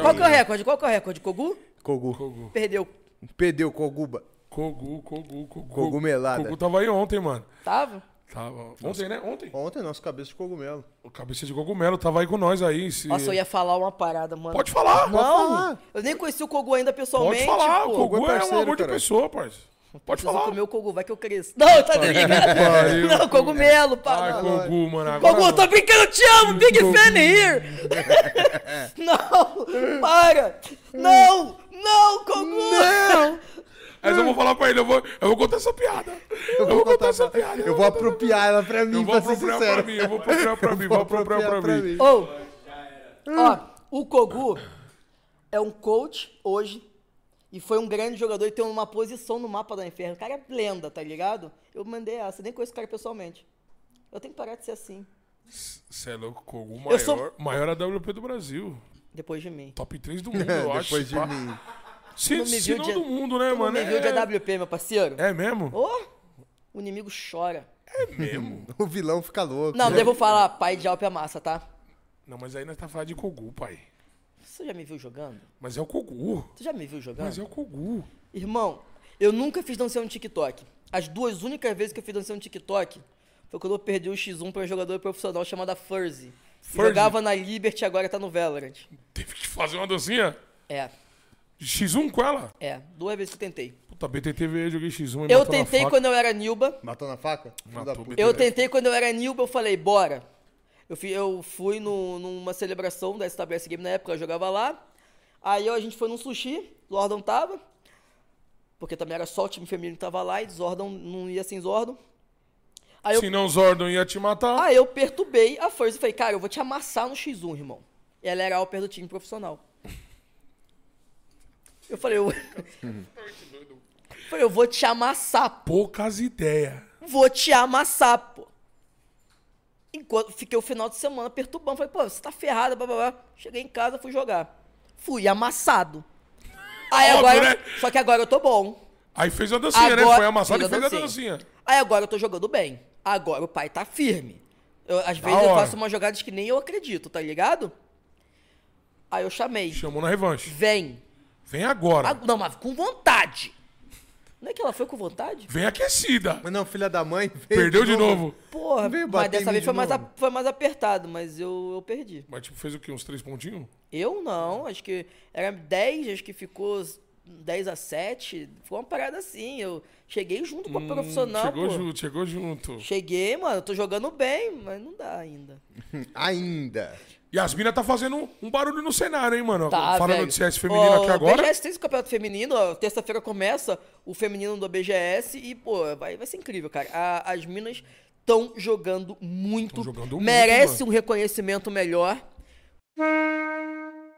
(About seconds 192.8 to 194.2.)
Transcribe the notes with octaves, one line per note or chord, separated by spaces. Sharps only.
D#4